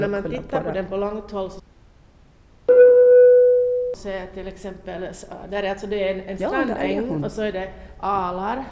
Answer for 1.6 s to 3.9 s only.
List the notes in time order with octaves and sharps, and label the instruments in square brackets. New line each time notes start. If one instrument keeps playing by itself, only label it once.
[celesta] B4